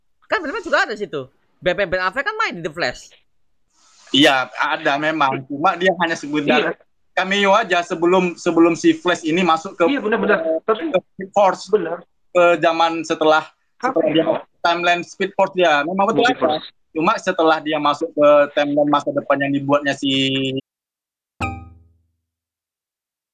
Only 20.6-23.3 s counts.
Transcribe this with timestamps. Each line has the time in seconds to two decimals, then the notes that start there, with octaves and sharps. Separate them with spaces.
21.40 E2 G#2 G5 D#6 D7 D#7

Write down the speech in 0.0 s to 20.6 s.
Kan benar juga ada di situ. Ben, Ben Affleck kan main di The Flash. Iya, ada memang. Cuma dia hanya Iya. sekedar cameo aja sebelum sebelum si Flash ini masuk ke Iya benar-benar. Tapi ke Speed Force benar. ke zaman setelah setelah dia timeline Speed Force dia. Memang betul. Multiverse. Cuma setelah dia masuk ke timeline masa depan yang dibuatnya si